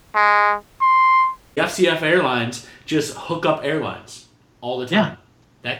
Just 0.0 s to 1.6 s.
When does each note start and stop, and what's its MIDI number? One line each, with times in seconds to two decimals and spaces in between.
0.15 0.55 56
0.81 1.30 84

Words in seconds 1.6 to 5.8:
FCF Airlines just hook up airlines all the time. Yeah.